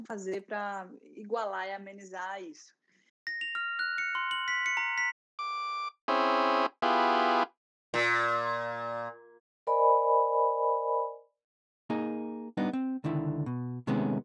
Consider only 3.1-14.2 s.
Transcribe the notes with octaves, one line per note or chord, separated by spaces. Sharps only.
A#6
F7
F6
F#6
C#7
C6
F#7
B6
C#7
A#5
B6
D6
C4 C#4 E4 G#4
B3 E4 F4 G4 G#4
A#2
A#4 C5 D5 D#5 G#5 B5
A#3 D#4 G#4
G3 B3 D4 D#4
C4
C#2 D3 D#3 E4
B2
C3 D#3 G#3 A3 B3 C#4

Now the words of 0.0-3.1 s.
fazer para igualar e amenizar isso?